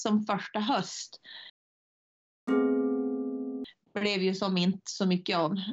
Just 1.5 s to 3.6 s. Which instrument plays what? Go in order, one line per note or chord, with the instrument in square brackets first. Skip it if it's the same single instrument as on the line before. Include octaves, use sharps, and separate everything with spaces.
[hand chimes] A3 B3 C4 G#4